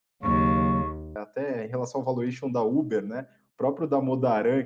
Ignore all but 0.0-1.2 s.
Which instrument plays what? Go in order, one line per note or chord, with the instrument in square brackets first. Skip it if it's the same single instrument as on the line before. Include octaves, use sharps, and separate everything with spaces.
[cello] D#2 [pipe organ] C#3 F#3 A#3 [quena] C#6